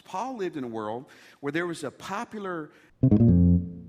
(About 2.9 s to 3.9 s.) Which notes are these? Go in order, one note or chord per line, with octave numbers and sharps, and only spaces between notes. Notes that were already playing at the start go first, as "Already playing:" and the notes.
C3
G#2
A#2
F2